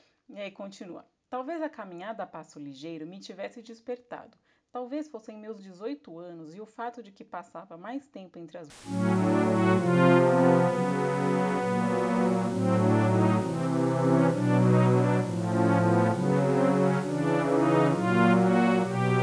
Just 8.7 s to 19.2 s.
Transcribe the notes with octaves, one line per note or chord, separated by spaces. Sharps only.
A2 F#3 C#4
D4
F#4
C3 F3 F4
B3
C#3 F#3
A#2 F#3
A2 F#3 C4
D4
D#4
C3 E3 C4
C#4
B2 F#3 D4
D#4
D4
A2 F3
C#4
B3
C#3 F#3 B3
C4
C#4
C#3 E3 D4
D#4
A#2 F#3 F4
F#4
B2 F#3 G4